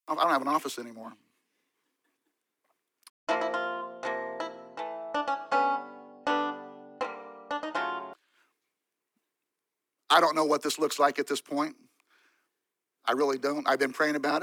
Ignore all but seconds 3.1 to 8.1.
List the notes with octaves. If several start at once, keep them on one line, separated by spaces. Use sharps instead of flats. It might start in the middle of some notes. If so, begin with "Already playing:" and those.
C3 F3 A#3 E4
E4
F4
C3 F3 A#3
E4
E3 A3
D4
C#4
D3 G3 B3 C#4
D3 G3 B3 D4
D3 G3 A#3 C4
D4
D#4
C#3 F#3 A3 F4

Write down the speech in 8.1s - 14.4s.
I don't know what this looks like at this point. I really don't. I've been praying about